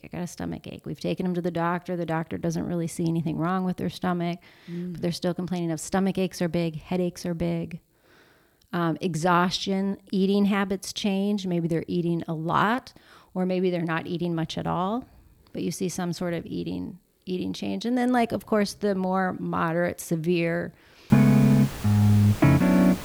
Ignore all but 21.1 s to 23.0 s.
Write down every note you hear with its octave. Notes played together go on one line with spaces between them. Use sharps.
C#3 G#3 A3 B3
G#2
F2 C#3 A3 C#4 D#4 E4
F#3 B3 C#4 D4 E4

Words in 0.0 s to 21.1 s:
I got a stomach ache. We've taken them to the doctor. The doctor doesn't really see anything wrong with their stomach, but they're still complaining of stomach aches are big, headaches are big. Um, exhaustion, eating habits change. Maybe they're eating a lot, or maybe they're not eating much at all. But you see some sort of eating eating change, and then like of course the more moderate, severe